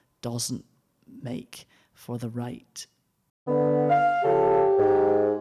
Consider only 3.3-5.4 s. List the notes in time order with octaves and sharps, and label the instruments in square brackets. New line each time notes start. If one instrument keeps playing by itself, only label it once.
[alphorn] D3 [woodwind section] B3
[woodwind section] F5
[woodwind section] C#3 F3 A4 [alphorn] G4
[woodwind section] G#2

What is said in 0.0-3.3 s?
doesn't make for the right